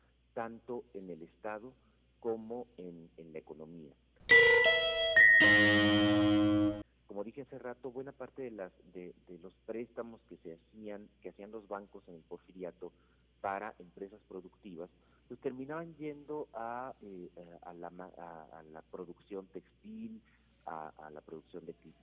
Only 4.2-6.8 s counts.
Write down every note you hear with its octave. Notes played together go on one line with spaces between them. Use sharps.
A#4 B4 B6
E5
A#6 B6
D#4 C5